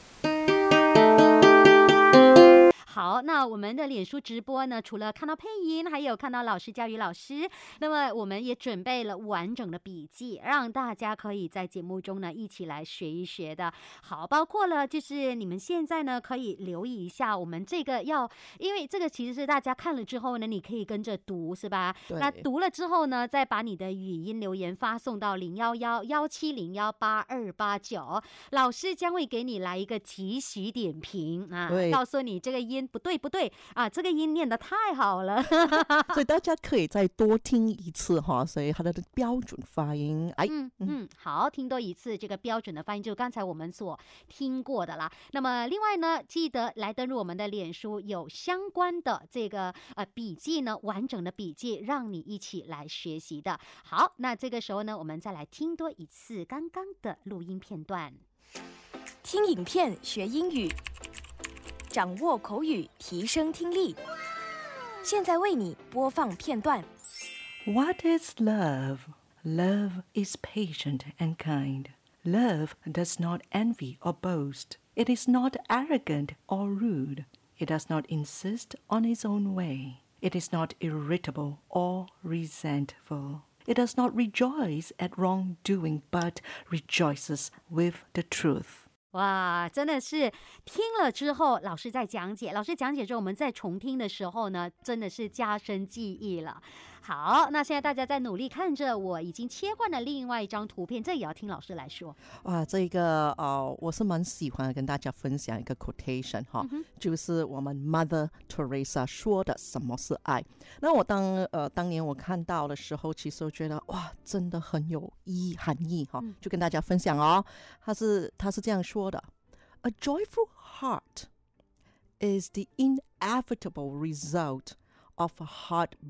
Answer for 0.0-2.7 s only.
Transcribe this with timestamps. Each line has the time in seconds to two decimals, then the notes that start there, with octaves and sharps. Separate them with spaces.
0.24 D#4
0.48 G4
0.71 D#4
0.95 A3
1.18 D#4
1.42 G4
1.65 G4
1.89 G4
2.13 C4
2.36 F4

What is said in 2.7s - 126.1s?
好，那我们的脸书直播呢，除了看到配音，还有看到老师教育老师，那么我们也准备了完整的笔记，让大家可以在节目中呢一起来学一学的。好，包括了就是你们现在呢可以留意一下我们这个要，因为这个其实是大家看了之后呢，你可以跟着读，是吧？对那读了之后呢，再把你的语音留言发送到零幺幺幺七零幺八二八九，老师将会给你来一个即时点评啊，告诉你这个音不对不对啊，这个音念的太好了。所以大家可以再多听一次哈。所以它的标准发音，哎，嗯嗯，好，听多一次这个标准的发音，就是刚才我们所听过的啦。那么另外呢，记得来登录我们的脸书，有相关的这个呃笔记呢，完整的笔记，让你一起来学习的。好，那这个时候呢，我们再来听多一次刚刚的录音片段。听影片学英语，掌握口语，提升听力。现在为你播放片段。What is love? Love is patient and kind. Love does not envy or boast. It is not arrogant or rude. It does not insist on its own way. It is not irritable or resentful. It does not rejoice at wrongdoing, but rejoices with the truth. 哇，真的是听了之后，老师在讲解，老师讲解之后，我们再重听的时候呢，真的是加深记忆了。好，那现在大家在努力看着，我已经切换了另外一张图片，这也要听老师来说。哇，这个呃，我是蛮喜欢跟大家分享一个 quotation 哈，就是我们 Mother Teresa 说的什么是爱。那我当呃当年我看到的时候，其实我觉得哇，真的很有意含义哈，就跟大家分享哦。他是他是这样说 的：A joyful heart is the inevitable result of a heart